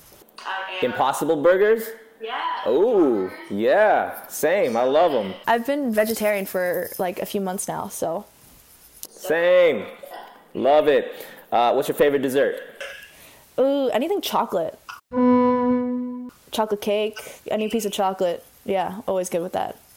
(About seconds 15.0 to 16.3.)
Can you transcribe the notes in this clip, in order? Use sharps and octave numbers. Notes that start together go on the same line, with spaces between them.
B3